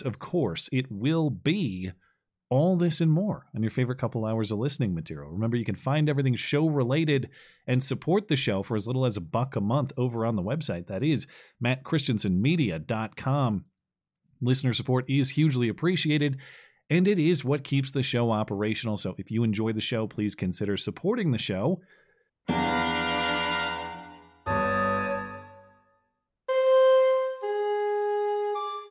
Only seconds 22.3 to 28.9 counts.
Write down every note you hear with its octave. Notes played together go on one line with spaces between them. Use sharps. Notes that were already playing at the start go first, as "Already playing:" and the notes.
E2 F3 D4 B4 F5 A#5
G1 G2 C#5 A5 D#6
C5
G#4
D6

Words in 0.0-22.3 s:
Of course, it will be all this and more on your favorite couple hours of listening material. Remember, you can find everything show related and support the show for as little as a buck a month over on the website. That is mattchristiansenmedia.com. Listener support is hugely appreciated, and it is what keeps the show operational. So if you enjoy the show, please consider supporting the show.